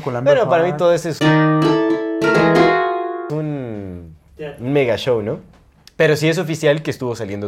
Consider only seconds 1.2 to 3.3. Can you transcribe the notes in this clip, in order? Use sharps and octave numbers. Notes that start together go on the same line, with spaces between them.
D#3 D#4 D5
E4 A4
E4
A3 A#4
E3 G#3 G#4
F4 F#4 G#4 C6